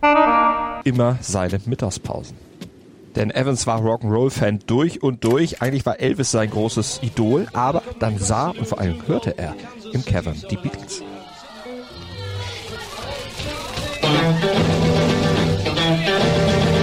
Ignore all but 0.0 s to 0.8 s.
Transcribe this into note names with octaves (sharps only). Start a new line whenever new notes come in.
D4
D#4
A#3